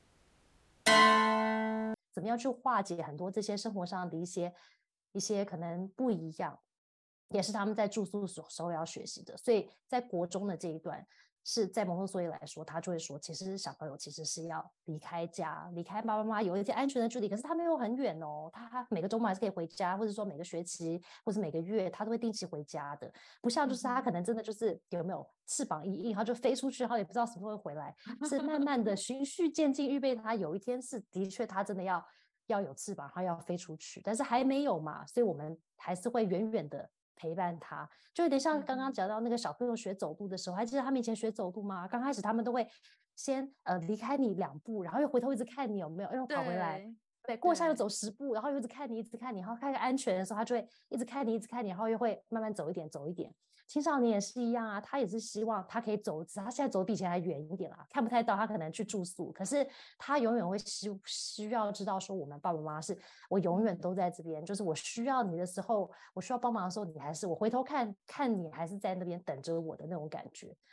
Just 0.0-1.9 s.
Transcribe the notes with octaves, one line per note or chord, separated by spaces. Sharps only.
A3 F#5 B5 C6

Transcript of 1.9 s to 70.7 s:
怎么样去化解很多这些生活上的一些一些可能不一样？也是他们在住宿的时候要学习的。所以在国中的这一段。是在蒙特梭利来说，他就会说，其实小朋友其实是要离开家，离开爸爸妈妈，有一些安全的距离。可是他没有很远哦，他每个周末还是可以回家，或者说每个学期或者每个月，他都会定期回家的。不像就是他可能真的就是有没有翅膀一硬，他就飞出去，然后也不知道什么时候会回来。是慢慢的循序渐进，预备他有一天是的确他真的要要有翅膀，他要飞出去，但是还没有嘛，所以我们还是会远远的。陪伴他，就有点像刚刚讲到那个小朋友学走路的时候，还记得他们以前学走路吗？刚开始他们都会先呃离开你两步，然后又回头一直看你有没有，又跑回来，对，过一下又走十步，然后又一直看你，一直看你，然后看看安全的时候，他就会一直看你，一直看你，然后又会慢慢走一点，走一点。青少年也是一样啊，他也是希望他可以走，他现在走比以前还远一点啦，看不太到，他可能去住宿，可是他永远会需需要知道说，我们爸爸妈妈是我永远都在这边，就是我需要你的时候，我需要帮忙的时候，你还是我回头看看你还是在那边等着我的那种感觉，